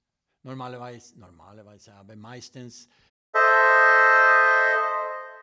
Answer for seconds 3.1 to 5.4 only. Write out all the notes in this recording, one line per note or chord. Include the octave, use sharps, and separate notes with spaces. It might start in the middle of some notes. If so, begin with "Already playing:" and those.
A4 C5 D#5 E5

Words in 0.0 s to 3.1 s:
Normalerweise, normalerweise, aber meistens